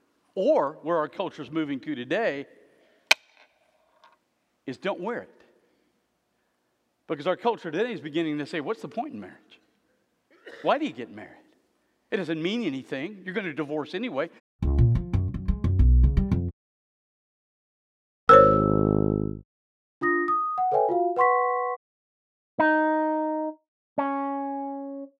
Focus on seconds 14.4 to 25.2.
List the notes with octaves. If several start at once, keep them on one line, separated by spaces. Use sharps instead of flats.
C#2
A#2
F3
F#2
F#2
G#3
F#2
B1
C#3
G3
F2
G#1 A#4 C5 C#5 E6
D4 F4 D#6 A#6
D#6
F#5
A4 B4 C#5 E5 G5 G#5
F4 F#4 F5
B4 F#5 C6 C#6 B6
D#4
C#4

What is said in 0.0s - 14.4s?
Or where our culture is moving to today is don't wear it. Because our culture today is beginning to say, what's the point in marriage? Why do you get married? It doesn't mean anything. You're going to divorce anyway.